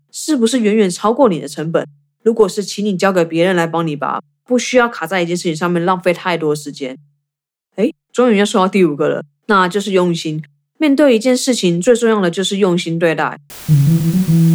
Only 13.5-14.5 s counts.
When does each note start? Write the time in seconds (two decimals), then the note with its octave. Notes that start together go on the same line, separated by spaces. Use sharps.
13.68 D#3
13.73 C#3
13.87 E3
14.00 E3
14.13 F#3
14.28 E3